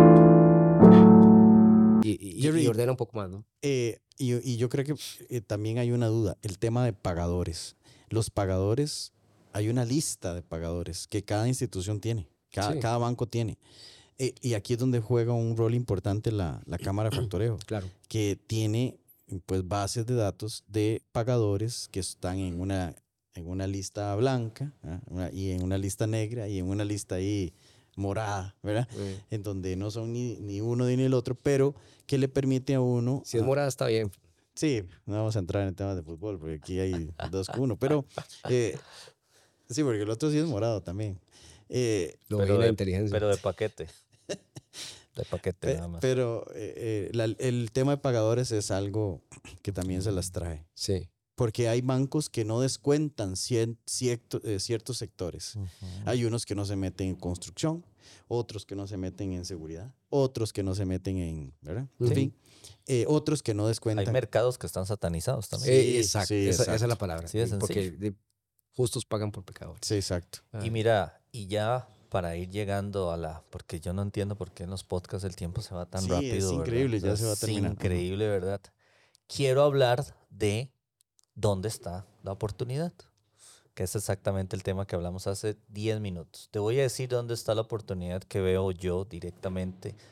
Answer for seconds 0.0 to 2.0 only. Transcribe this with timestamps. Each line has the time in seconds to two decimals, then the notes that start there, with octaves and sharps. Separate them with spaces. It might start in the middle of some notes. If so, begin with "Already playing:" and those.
Already playing: E3 A3 D4 F4
0.80 A2 F#3 A3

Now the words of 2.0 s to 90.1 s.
Y, y- Jerry- y ordena un poco más, ¿no? Eh, y, y yo creo que eh, también hay una duda, el tema de pagadores. Los pagadores, hay una lista de pagadores que cada institución tiene, cada, Sí. cada banco tiene. Eh, y aquí es donde juega un rol importante la, la Cámara de Factoreo, Claro. que tiene pues bases de datos de pagadores que están en una, en una lista blanca ¿ah? Una- y en una lista negra y en una lista ahí morada, ¿verdad? En donde no son ni, ni uno ni el otro, pero que le permite a uno... si es ah, morada, está bien. Sí, no vamos a entrar en temas de fútbol, porque aquí hay dos con uno, pero eh, sí, porque el otro sí es morado también. Eh, Lo Pero de- inteligencia. Pero de paquete. De paquete pe- nada más. pero eh, eh, la- el tema de pagadores es algo que también se las trae, sí. porque hay bancos que no descuentan cien- cierto- eh, ciertos sectores. Ujú. Hay unos que no se meten en construcción, otros que no se meten en seguridad, otros que no se meten en, ¿verdad? En Sí. fin, eh, otros que no Hay descuentan. mercados que están satanizados también. Sí, exacto. sí, esa, esa es exacto. la palabra. Sí, es Porque justos pagan por pecadores. Sí, exacto. Y mira, y ya para ir llegando a la, porque yo no entiendo por qué en los podcasts el tiempo se va tan Sí, rápido. es ¿verdad? increíble, ya se va a es terminar. increíble, ¿verdad? Quiero hablar de dónde está la oportunidad, que es exactamente el tema que hablamos hace 10 minutos. Te voy a decir dónde está la oportunidad que veo yo directamente